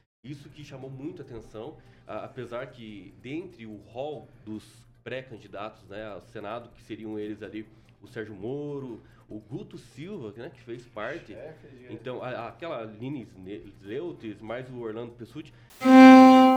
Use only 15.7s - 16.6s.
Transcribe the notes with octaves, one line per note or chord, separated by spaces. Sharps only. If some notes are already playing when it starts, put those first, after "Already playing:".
C4